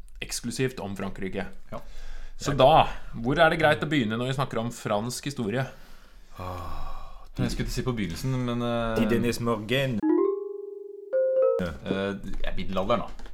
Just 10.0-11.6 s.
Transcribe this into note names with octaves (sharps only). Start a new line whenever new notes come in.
D#4
F4
G4
G#4
C5
C5
A#4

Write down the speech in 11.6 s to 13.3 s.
øh, ja, middelalderen, da.